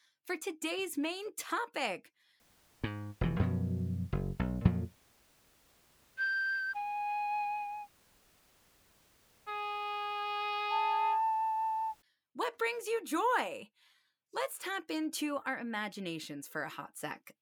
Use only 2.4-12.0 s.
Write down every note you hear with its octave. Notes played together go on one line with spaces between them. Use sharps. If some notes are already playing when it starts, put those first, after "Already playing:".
G#2
F1 B2 E3
F#2 B2 F3 F#3
F#1
B1
F2 A#2 F3 F#3
G6
G#5
G#4
A5